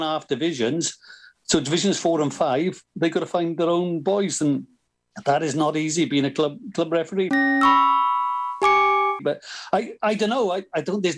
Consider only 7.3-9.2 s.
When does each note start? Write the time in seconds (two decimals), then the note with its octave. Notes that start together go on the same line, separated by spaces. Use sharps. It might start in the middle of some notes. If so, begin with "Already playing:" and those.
7.31 C#4 A#6
7.61 B5 C#6 E6
8.62 G4 G#5 D6 C#7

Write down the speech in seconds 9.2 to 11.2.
But I, I don't know. I, I don't. There's